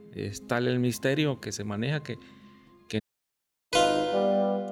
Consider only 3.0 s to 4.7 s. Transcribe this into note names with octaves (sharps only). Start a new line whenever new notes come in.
G#1 D#4 F4 B4
G3 B3